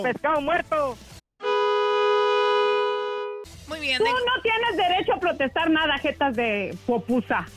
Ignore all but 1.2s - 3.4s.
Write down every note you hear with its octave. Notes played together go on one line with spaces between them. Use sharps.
G#4 B4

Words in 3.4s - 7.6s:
Muy bien. Tú de- no tienes derecho a protestar nada, jetas de popusa.